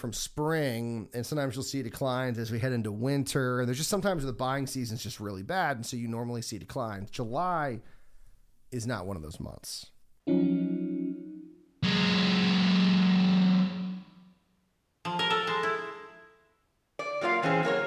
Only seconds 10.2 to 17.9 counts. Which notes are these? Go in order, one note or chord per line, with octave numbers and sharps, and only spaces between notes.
F3 F#3 C#4 D#4 F4
F#3 G#3
F3
A#4
A4
G#3
E4
D5
F#3 A#3 F4 D5 F5
A#2 E3 C4 C#4 G#4
F#3 A#3 A#4 C#5